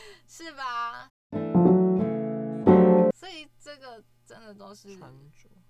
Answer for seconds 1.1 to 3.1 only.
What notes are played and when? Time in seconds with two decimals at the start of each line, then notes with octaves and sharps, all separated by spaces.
1.32 E3 A3 D4
1.54 F3
1.65 F#3
1.99 C#3 E3 A3
2.66 F3 F#3 A3 D4 G4 C5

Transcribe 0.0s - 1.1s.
是吧？